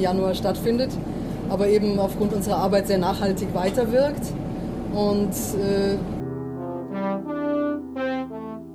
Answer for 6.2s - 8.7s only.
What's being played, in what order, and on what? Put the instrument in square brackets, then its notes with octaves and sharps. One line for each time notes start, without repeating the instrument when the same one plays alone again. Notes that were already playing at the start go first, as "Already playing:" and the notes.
Already playing: [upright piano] E2 C3 E3
[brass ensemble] F3
G3
D4
C4
A3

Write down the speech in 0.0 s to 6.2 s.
Januar stattfindet, aber eben aufgrund unserer Arbeit sehr nachhaltig weiterwirkt. Und äh,